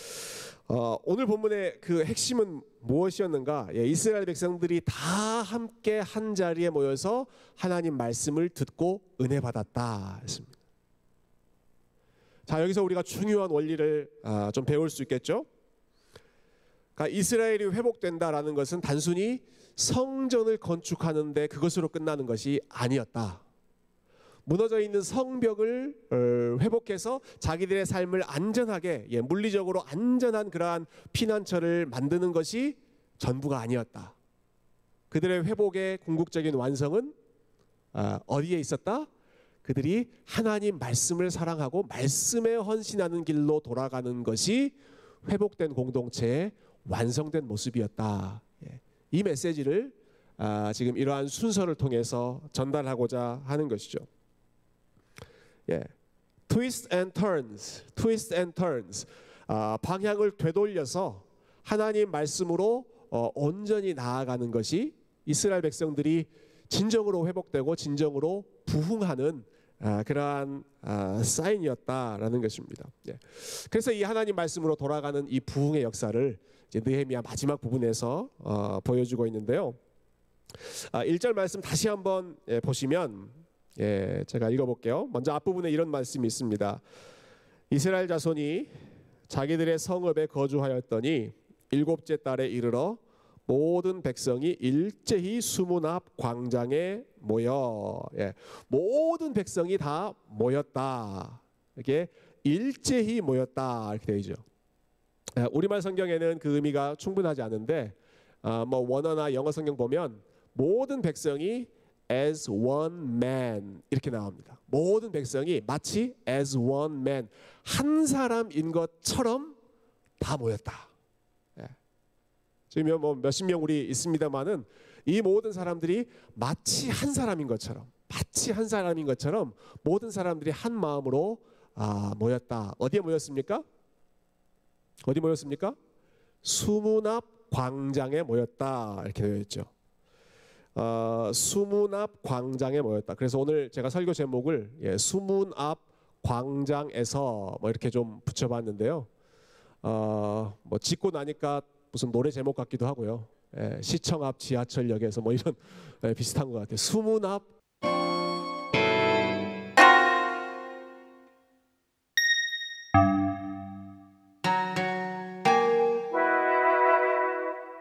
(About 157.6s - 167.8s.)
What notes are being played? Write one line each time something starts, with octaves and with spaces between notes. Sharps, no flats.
F3 C4 D4 C#6
G2 B2 D#3 F#3 E4 A4
C4 F4 F#4 A#4
A#6
G2
F#3 A#5
F#3
A#3 G5 G#5
E4 F#4 B4 D#5